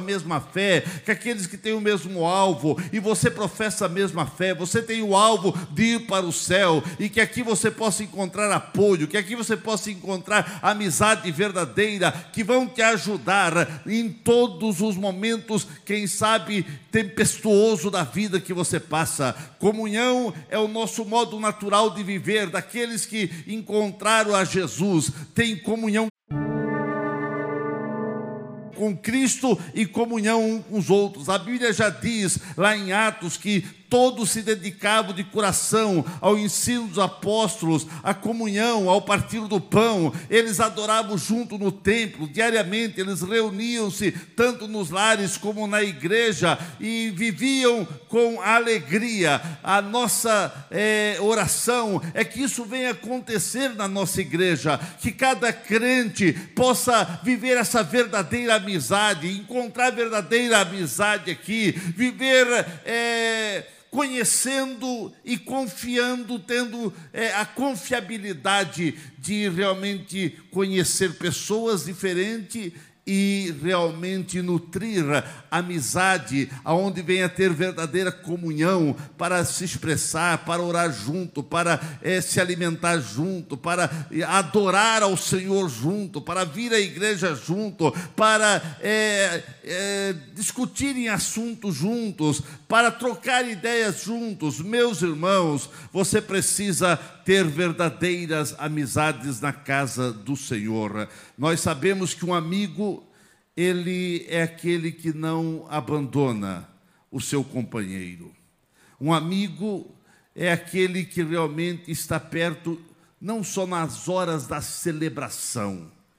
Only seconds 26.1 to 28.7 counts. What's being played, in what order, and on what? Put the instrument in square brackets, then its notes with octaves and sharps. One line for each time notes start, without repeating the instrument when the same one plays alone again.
[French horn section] B2 G#3 A3 [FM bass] D3 [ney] D4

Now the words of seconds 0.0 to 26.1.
a mesma fé, que aqueles que têm o mesmo alvo, e você professa a mesma fé, você tem o alvo de ir para o céu e que aqui você possa encontrar apoio, que aqui você possa encontrar amizade verdadeira que vão te ajudar em todos os momentos, quem sabe tempestuoso da vida que você passa. Comunhão é o nosso modo natural de viver, daqueles que encontraram a Jesus, tem comunhão